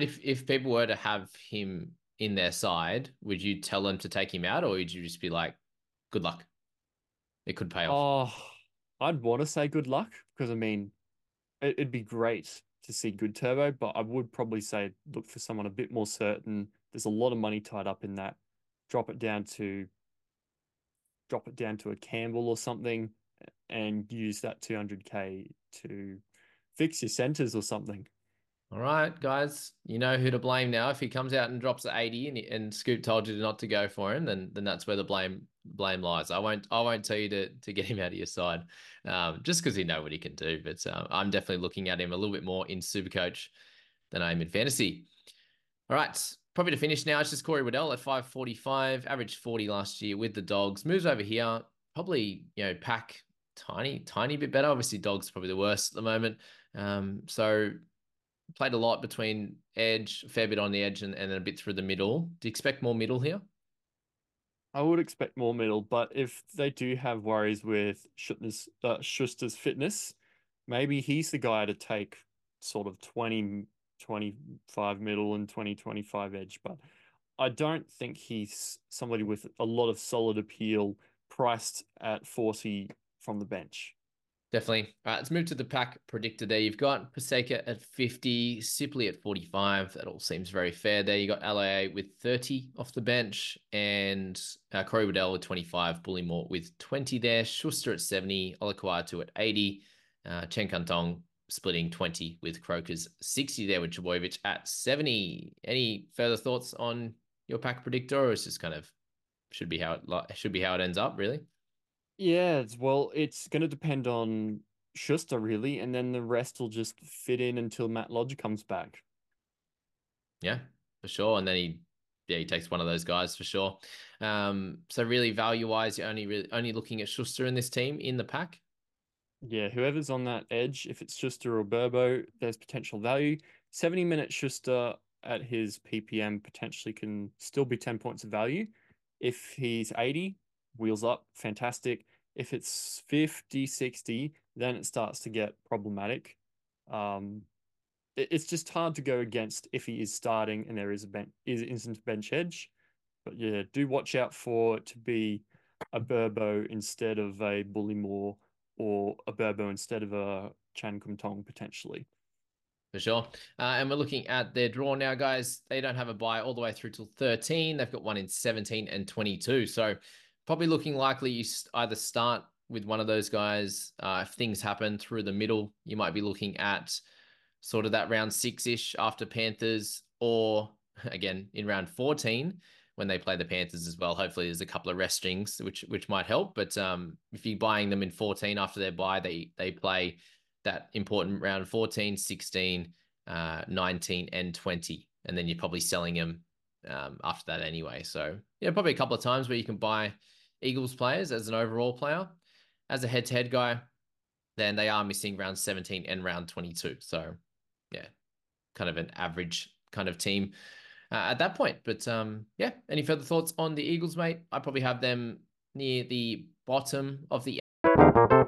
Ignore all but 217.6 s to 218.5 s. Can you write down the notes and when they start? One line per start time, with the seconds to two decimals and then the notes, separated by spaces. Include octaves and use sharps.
217.84 E4 B4 C#5
217.98 E2 D3 D#4 G4 F5
218.15 A#2 A#3
218.30 C3 A4 C5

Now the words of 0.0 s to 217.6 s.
if, if people were to have him in their side, would you tell them to take him out or would you just be like, good luck? It could pay off. Oh, I'd want to say good luck because I mean, it, it'd be great to see good turbo, but I would probably say look for someone a bit more certain. There's a lot of money tied up in that. Drop it down to drop it down to a Campbell or something and use that 200k to fix your centers or something. All right, guys, you know who to blame now. If he comes out and drops at 80 and, and Scoop told you not to go for him, then then that's where the blame blame lies. I won't I won't tell you to to get him out of your side, um, just because you know what he can do. But uh, I'm definitely looking at him a little bit more in Supercoach than I am in fantasy. All right, probably to finish now. It's just Corey Waddell at 545, averaged 40 last year with the Dogs. Moves over here, probably you know pack tiny tiny bit better. Obviously, Dogs probably the worst at the moment. Um, so played a lot between edge, fair bit on the edge, and, and then a bit through the middle. Do you expect more middle here? I would expect more middle, but if they do have worries with Schuster's, uh, Schuster's fitness, maybe he's the guy to take sort of 20, 25 middle and 20, 25 edge. But I don't think he's somebody with a lot of solid appeal priced at 40 from the bench. Definitely. All right, let's move to the pack predictor there. You've got Paseka at 50, Sipley at 45. That all seems very fair there. You got LAA with 30 off the bench and uh, Corey Waddell with 25, Bullemor with 20 there, Schuster at 70, Olakau'atu at 80, uh, Chan Kum Tong splitting 20 with Croker's 60 there with Trbojevic at 70. Any further thoughts on your pack predictor or is just kind of should be how it should be how it ends up really? Yeah, it's, well, it's going to depend on Schuster really, and then the rest will just fit in until Matt Lodge comes back. Yeah, for sure. And then he, yeah, he takes one of those guys for sure. Um, so really value wise, you're only really only looking at Schuster in this team in the pack. Yeah, whoever's on that edge, if it's Schuster or Burbo, there's potential value. 70 minute Schuster at his PPM potentially can still be 10 points of value. If he's 80, wheels up, fantastic. If it's 50, 60, then it starts to get problematic. Um, it, it's just hard to go against if he is starting and there is a bench is instant bench edge. But yeah, do watch out for it to be a Burbo instead of a Bully Bullemor or a Burbo instead of a Chan Kum Tong potentially. For sure. Uh, and we're looking at their draw now, guys. They don't have a buy all the way through till 13. They've got one in 17 and 22. So probably looking likely you either start with one of those guys. Uh, if things happen through the middle, you might be looking at sort of that round six ish after Panthers, or again in round 14 when they play the Panthers as well. Hopefully, there's a couple of restings which which might help. But um, if you're buying them in 14 after their bye, they they play that important round 14, 16, uh, 19, and 20, and then you're probably selling them um, after that anyway. So yeah, probably a couple of times where you can buy Eagles players as an overall player. As a head to head guy, then they are missing round 17 and round 22. So yeah, kind of an average kind of team uh, at that point. But um, yeah, any further thoughts on the Eagles, mate? I probably have them near the bottom of the